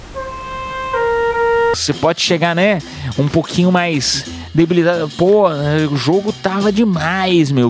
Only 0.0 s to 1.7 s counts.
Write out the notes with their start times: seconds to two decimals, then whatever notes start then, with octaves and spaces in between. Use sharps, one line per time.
0.17 C5
0.94 A#4
1.32 A#4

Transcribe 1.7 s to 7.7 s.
Você pode chegar, né? Um pouquinho mais debilidade. Pô, o jogo tava demais, meu.